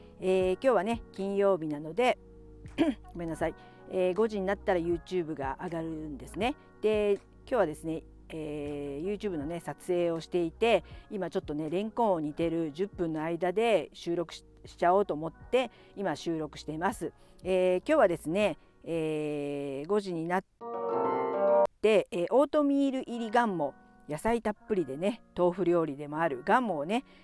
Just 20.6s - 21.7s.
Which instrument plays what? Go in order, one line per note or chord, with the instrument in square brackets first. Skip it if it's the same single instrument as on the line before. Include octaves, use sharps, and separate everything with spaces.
[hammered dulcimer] A#3
F#3
C3 F4 A4
F#4 G4 B5 C6
G3 C#5
A#3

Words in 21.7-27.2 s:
て、えオートミール入りガンモ野菜たっぷりでね豆腐料理でもあるガンモをね、